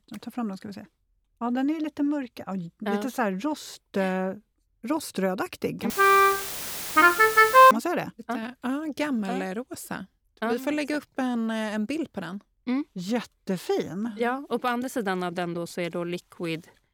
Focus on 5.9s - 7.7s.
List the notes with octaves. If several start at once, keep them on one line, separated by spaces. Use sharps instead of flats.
G4
D#4
F4
A4
A4
C5